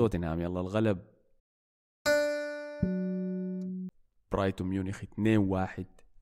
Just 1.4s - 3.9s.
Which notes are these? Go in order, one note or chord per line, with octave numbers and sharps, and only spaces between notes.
D4
F#3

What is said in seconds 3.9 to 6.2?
برايتون ميونخ 2-1